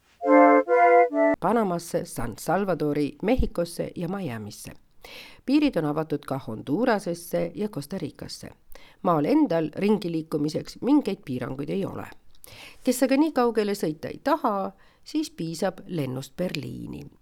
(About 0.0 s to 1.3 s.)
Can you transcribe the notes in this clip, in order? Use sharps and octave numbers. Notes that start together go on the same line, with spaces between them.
D4 A4 C5 F5
F4 B4 F5
D4 A4 E5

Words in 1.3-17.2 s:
Panamasse, San Salvadori, Mehhikosse ja Miamisse piirid on avatud ka Hondurasesse ja Costa Ricasse. maal endal ringi liikumiseks mingeid piiranguid ei ole kes aga nii kaugele sõita ei taha, siis piisab lennust Berliini,